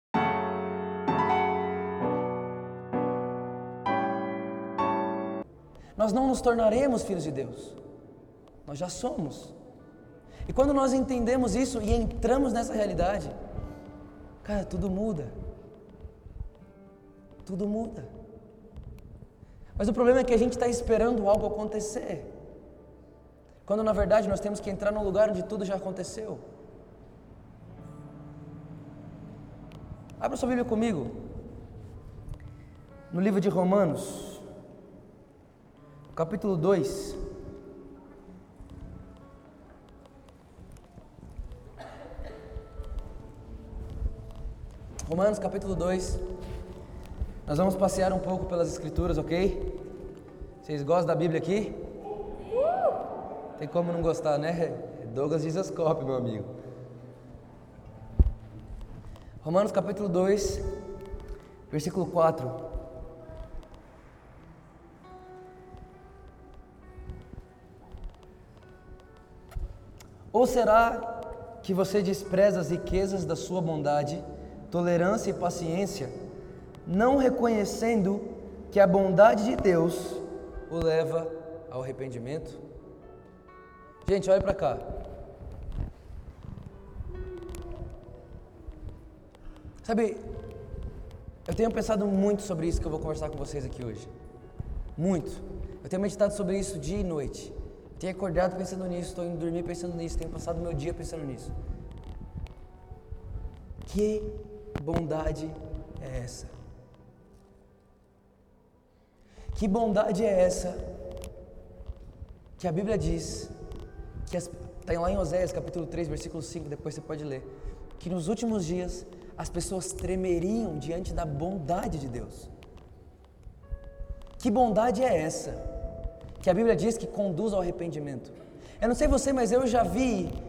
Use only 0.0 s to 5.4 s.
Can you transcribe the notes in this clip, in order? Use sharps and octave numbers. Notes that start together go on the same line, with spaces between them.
F#2 C#3 F#3 A3 F#5 A5
F#2 C#3 F#3 A3 A5
B5
F#5 A5
B2 F#3 B3 D4
B2 F#3 B3 D4
A2 G3 C#4 G5 B5
A2 G3 C#4 A5 C#6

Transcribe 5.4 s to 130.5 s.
Nós não nos tornaremos filhos de Deus, nós já somos. E quando nós entendemos isso e entramos nessa realidade, cara, tudo muda tudo muda. Mas o problema é que a gente está esperando algo acontecer, quando na verdade nós temos que entrar num lugar onde tudo já aconteceu. Abra sua Bíblia comigo, no livro de Romanos, capítulo 2. Romanos capítulo 2. Nós vamos passear um pouco pelas escrituras, ok? Vocês gostam da Bíblia aqui? Tem como não gostar, né? Douglas Dizascope, meu amigo. Romanos capítulo 2, versículo 4. Ou será que você despreza as riquezas da sua bondade, tolerância e paciência? não reconhecendo que a bondade de Deus o leva ao arrependimento? Gente, olha para cá. Sabe, eu tenho pensado muito sobre isso que eu vou conversar com vocês aqui hoje. Muito. Eu tenho meditado sobre isso dia e noite. Tenho acordado pensando nisso, estou indo dormir pensando nisso, tenho passado meu dia pensando nisso. Que bondade é essa? Que bondade é essa que a Bíblia diz, que está lá em Oséias capítulo 3, versículo 5, depois você pode ler, que nos últimos dias as pessoas tremeriam diante da bondade de Deus. Que bondade é essa? Que a Bíblia diz que conduz ao arrependimento. Eu não sei você, mas eu já vi,